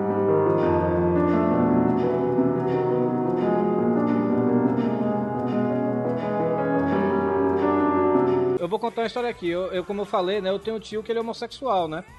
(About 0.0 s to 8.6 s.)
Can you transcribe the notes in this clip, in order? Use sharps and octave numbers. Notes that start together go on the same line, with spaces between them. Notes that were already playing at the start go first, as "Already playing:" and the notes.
Already playing: G#2 G3
G3
D#3
F3
F2
F3
F3
D4
A3
B2
F#3
C3
E3
C3
C3
F#3
D#3
B3
F#3
F3
G#3
G#3
A#2
D4
G3
B2
A#3
C3
G#3
G#3
G#3
B2
G#3
C#4
B2
E3
G#3
E3
C#4
F#2
G3
G3
F#2
F#3
D4
D4
F#3
C3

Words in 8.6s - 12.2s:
ó. Eu vou contar uma história aqui. Eu, eu, como eu falei, né? Eu tenho um tio que ele é homossexual, né?